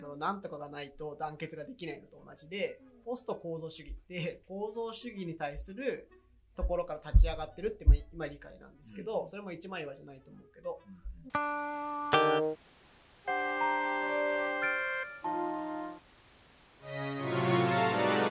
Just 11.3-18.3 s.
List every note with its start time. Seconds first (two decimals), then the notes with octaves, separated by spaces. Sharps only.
11.35 D4
12.13 D3 D#3 G4
13.28 D4 G4 C5 F#5
13.61 A#5
14.02 C#5 D5
14.62 F6 A6 D7
15.24 F3 D#4 F4 A5
16.79 C#3 D#5 B6
17.17 A2 C3 F#3 F4 C#6
17.56 A4 F5 A5 A#5
17.87 G3 G#3 D#4 F#4 B4 D5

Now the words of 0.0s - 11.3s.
そのなんとかがないと団結ができないのと同じで、うんポスト構造主義って構造主義に対するところから立ち上がってるってまあ今理解なんですけど、うん。それも一枚岩じゃないと思うけど、うん。